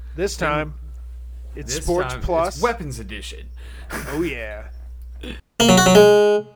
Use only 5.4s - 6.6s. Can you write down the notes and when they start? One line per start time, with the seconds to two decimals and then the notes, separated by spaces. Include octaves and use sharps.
5.60 A#3
5.69 F#3
5.78 F#4
5.86 F#3
5.95 G#3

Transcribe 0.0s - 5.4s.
This time, it's This Sports time, Plus. it's Weapons Edition. oh yeah.